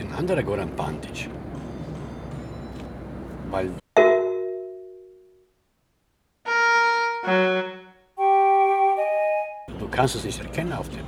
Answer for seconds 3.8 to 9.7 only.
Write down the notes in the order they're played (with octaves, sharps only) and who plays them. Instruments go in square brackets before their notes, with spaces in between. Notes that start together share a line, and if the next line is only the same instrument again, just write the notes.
[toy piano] F#4 A#4 E5
[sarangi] A#4
F#3
[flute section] G4 G5 C#6
D#5 G#5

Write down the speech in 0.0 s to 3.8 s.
ein anderer Goran Pantic. Weil